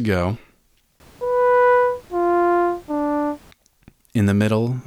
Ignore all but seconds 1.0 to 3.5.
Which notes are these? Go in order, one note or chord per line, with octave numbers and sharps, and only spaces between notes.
B4
F4
D4